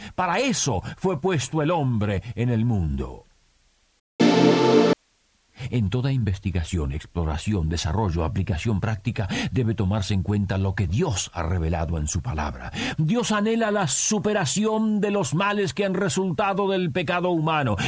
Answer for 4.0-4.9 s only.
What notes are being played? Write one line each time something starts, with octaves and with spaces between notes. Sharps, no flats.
C3 F3 A#3 D4 A4